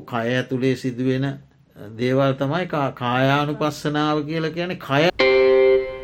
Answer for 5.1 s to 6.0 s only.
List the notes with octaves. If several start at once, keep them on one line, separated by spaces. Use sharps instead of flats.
G4 C5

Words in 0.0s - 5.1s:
කය ඇතුළේ සිදුවෙන දේවල් තමයි කායානු පස්සනාව කියලා කියන කය